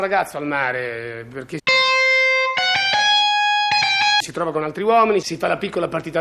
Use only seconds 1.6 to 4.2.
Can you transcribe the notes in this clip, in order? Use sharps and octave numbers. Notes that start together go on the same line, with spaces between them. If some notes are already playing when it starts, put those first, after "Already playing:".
C5
F#5
G5
G#5
G#5
G5
G#5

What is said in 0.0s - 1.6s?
ragazzo al mare perché